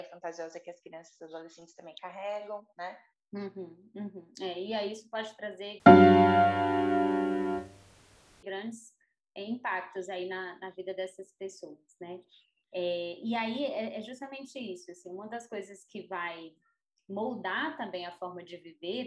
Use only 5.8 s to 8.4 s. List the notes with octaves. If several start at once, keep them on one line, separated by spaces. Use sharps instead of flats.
G2 F#3 F5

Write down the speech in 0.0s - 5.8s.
fantasiosa que as crianças e adolescentes também carregam, né? Uhum, uhum. É, e aí isso pode trazer